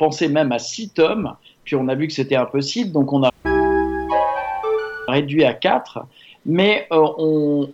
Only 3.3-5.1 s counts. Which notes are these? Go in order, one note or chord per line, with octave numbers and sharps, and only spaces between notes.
C2 E4 G4 G#5 G#6
C5 C#5 D#5 G#5 B5 C#6
G5 A5
A4 D6
F#6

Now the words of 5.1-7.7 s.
réduit à quatre. Mais on,